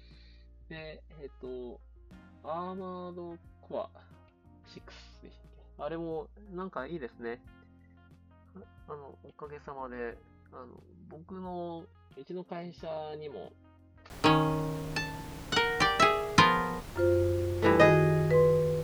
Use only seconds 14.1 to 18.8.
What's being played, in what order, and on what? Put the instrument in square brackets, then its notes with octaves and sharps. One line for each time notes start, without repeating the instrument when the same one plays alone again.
[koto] D#3 C#4
A5
A#4 F#5
G4 D5
G#4 E5
F3 B3 F4 A#4
[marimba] F#2 F4 C5
[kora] G2 E3 A3
[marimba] D#3 F#4 [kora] G#4 D#5
[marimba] B4 C6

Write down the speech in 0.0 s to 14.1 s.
で、えっ、と、アーマードコア 6でしたっけ？あれもなんかいいですね。あの、おかげさまで、あの、僕の、うちの会社にも